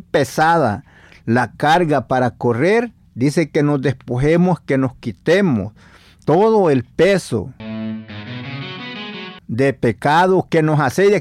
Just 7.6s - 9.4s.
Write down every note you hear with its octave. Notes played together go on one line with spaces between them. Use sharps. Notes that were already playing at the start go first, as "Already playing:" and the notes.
Already playing: A2
G#2
B2
C#3
F#3
B3
G#3
F#3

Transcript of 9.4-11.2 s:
de pecado que nos asedia,